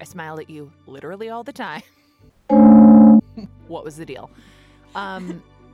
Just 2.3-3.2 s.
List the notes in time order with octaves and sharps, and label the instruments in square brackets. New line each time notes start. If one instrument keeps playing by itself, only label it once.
[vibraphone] A3 C#4 D4 C5 C#5 G#5